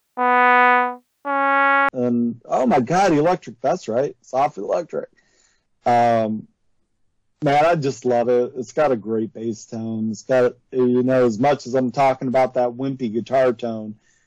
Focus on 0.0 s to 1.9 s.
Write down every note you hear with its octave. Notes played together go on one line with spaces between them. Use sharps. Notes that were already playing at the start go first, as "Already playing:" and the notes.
B3
C#4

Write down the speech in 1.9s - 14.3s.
And oh my God, electric. That's right. Soft electric. Um, man, I just love it. It's got a great bass tone. It's got, you know, as much as I'm talking about that wimpy guitar tone,